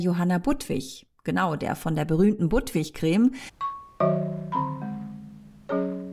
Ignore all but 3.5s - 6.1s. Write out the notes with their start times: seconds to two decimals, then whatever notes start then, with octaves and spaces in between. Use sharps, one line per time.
3.61 C#6
4.00 D#3 F#3 F#4 C#5 D5 E5
4.52 D3 C4 A#5 B5
4.82 G#3
5.69 F#3 C#4 G#4 C#5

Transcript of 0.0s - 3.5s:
Johanna Budwig genau der von der berühmten Budwig-Creme,